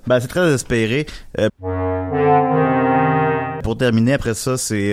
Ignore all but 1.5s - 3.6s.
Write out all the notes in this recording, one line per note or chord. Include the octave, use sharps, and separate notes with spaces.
F#2
D3 C4
F#2 C3 D#3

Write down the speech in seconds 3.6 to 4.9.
pour terminer, après ça, c'est